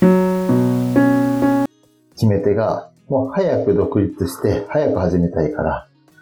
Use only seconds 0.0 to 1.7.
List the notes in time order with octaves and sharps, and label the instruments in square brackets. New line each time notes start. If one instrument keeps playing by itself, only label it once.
[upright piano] F#3
B2
C#4
C#4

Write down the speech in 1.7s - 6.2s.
決め手が、もう早く独立して、早く始めたいから、